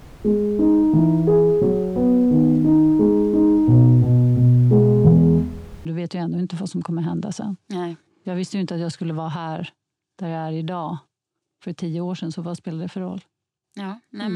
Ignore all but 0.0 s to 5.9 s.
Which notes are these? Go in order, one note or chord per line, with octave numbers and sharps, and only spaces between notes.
G#3
D#4
E3
G#4
F#3
B3
D#3
D#4
G#3
D#4
B2
B2
B2
G#3
E2